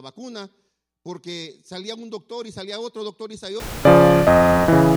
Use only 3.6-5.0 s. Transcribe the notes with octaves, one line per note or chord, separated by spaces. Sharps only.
C#3 F3 D5
F2 D#5
C#3 E3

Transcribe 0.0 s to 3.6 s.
vacuna, porque salía un doctor y salía otro doctor y salía